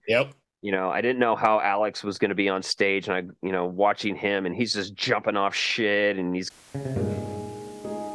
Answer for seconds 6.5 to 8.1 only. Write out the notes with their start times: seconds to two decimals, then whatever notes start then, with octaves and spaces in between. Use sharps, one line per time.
6.75 C#3
6.85 C3
6.96 G2 A#2 G#3 D#4 G#4
7.84 G#3 D#4 G#4